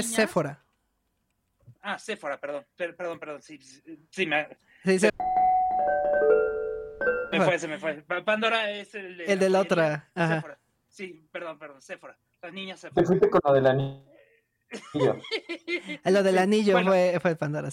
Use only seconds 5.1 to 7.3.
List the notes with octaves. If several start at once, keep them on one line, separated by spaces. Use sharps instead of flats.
F#5
F#5
F#5
D5
C#5
D5
C#5
A4
B4
C#5
B4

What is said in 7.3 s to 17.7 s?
me fue, se me fue. Pandora es el de, el de la otra. Ajá. Sí, perdón, perdón, Sephora. Las niñas Sephora. Te fuiste con lo del anillo. lo del anillo fue, fue Pandora,